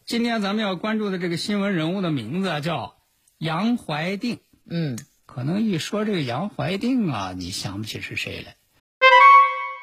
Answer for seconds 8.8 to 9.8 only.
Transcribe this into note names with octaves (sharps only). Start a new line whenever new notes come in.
C5
B5
C#6